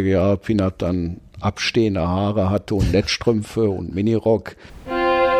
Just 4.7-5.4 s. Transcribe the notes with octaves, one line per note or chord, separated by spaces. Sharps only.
C4 F4 C5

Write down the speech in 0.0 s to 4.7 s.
Jahre Pin-Up dann abstehende Haare hatte und Netzstrümpfe und Minirock.